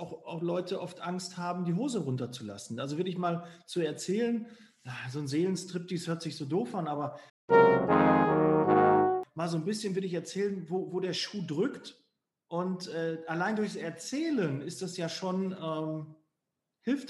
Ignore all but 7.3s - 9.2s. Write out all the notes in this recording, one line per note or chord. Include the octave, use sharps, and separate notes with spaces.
C#2 C3 F#3 A#4
F2 D#3 G#3 C4 G#4
D#2 D#3 F#3 A#3
G#2 D#3 A#3 F#4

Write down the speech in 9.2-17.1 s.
mal so ein bisschen will ich erzählen, wo, wo der Schuh drückt. Und äh, allein durchs Erzählen ist das ja schon, ähm, hilft